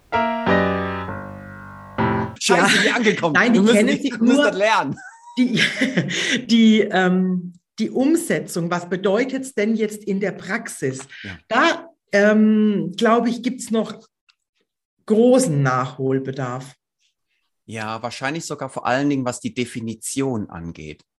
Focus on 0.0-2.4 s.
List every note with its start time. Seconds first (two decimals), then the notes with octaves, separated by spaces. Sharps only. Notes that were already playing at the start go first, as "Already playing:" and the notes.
0.12 A#3 A#4 E5 F5
0.47 F#2 G4 B4 D5 D#5 A#6
1.08 G1
1.98 F2 A2 C3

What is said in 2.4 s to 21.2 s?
Scheiße, ja, die angekommen. Nein, die kennen sie nur. Das lernen. Die, die, ähm, die Umsetzung, was bedeutet es denn jetzt in der Praxis? Ja. Da ähm, glaube ich, gibt es noch großen Nachholbedarf. Ja, wahrscheinlich sogar vor allen Dingen, was die Definition angeht.